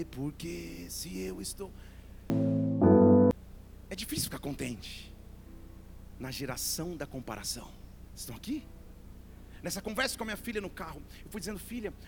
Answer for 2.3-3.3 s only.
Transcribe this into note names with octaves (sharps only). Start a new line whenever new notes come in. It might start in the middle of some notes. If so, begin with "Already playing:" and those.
Already playing: A2 E3 A3 C4
G2 F#3 B3 E4 A4